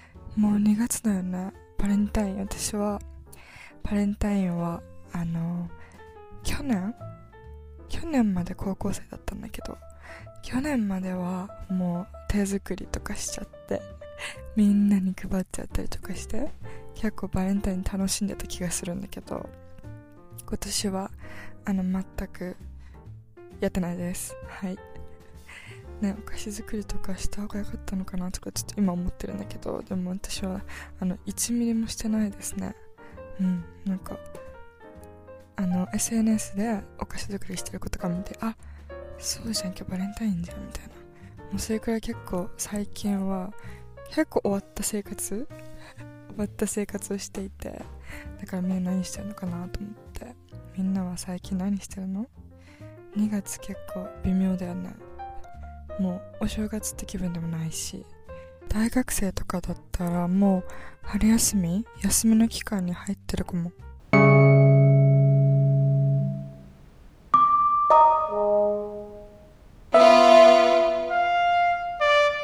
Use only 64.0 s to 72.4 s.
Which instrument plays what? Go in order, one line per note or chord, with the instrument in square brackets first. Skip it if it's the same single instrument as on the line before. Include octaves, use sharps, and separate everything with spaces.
[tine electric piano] C#3 G3 E5 C#7
[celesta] D6
[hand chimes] D#5 A#5 D#6
[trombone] G#3
[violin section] B3 F4 [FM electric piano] E5
[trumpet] F5
D5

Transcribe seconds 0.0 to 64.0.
う2月だよね。バレンタイン。私は、バレンタインは、あの、去年？去年まで高校生だったんだけど、去年まではもう手作りとかしちゃって、みんなに配っちゃったりとかして、結構バレンタイン楽しんでた気がするんだけど、今年は、あの、全く、やってないです。はい。ね、お菓子作りとかした方が良かったのかなとかちょっと今思ってるんだけど、でも私は、あの、1ミリもしてないですね。うん、なんか、あの、SNS でお菓子作りしてる子とか見て、あ、そうじゃん、今日バレンタインじゃん、みたいな。もうそれくらい結構最近は、結構終わった生活終わった生活をしていて、だからみんな何してるのかなと思って。みんなは最近何してるの ?2 月結構微妙だよね。もうお正月って気分でもないし、大学生とかだったらもう春休み休みの期間に入ってる子も